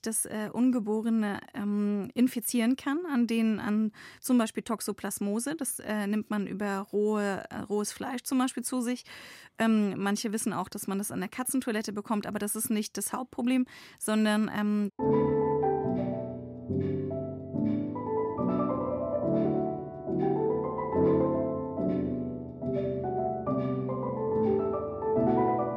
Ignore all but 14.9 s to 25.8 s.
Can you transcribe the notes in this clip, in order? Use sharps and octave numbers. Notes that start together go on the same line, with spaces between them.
E2 D3 A3 C4 A4 A5
B4 B5
A4 A5
A4 A5
G4 G5
B2 F#3 B3 E5
D5
E5
G2 D3 F#3 C4
E5
A2 E3 B3 D4
B4 B5
A4 A5
B4 B5
B2 F#3 B3 D4 D5 D6
E5 E6
D5 D6
C5 C6
B4 B5
D5
E5
D5
D3 F#3 A3 E4 E5
E5
F#4 F#5
E5
D3 F#3 B3 E4 F#4 F#5
G4 G5
A4 A5
B4 B5
C5 C6
B4 B5
F#2 D3 F#3 C4 E4 A4 A5
C5 C6
C5 C6
E5
E2 C3 F#3 B3 D4 E5
E2 C3 G3 E5
D5
F#4 F#5
E5
C3 G3 B3 D5 D6
C5 C6
B4 B5
A4 A5
A2 E3 A3 D4 A4 A5
G4 G5
E5 E6
D5 D6
A4 A5
B2 A3 E4 E5
F#4 F#5
B4 B5
B4 B5
D5 D6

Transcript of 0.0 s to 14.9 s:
das äh, Ungeborene infizieren kann, an denen, an zum Beispiel Toxoplasmose. Das äh, nimmt man über rohe, äh, rohes Fleisch zum Beispiel zu sich. manche wissen auch, dass man das an der Katzentoilette bekommt, aber das ist nicht das Hauptproblem, sondern